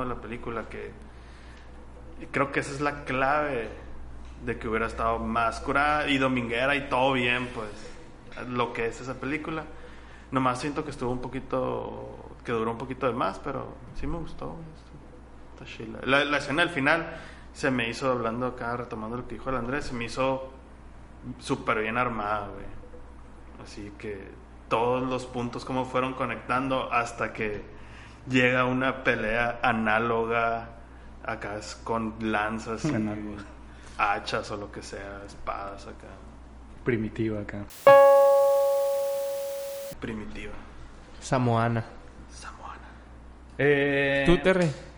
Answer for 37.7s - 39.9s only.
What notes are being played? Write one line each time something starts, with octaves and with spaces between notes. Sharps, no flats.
C#5 G#5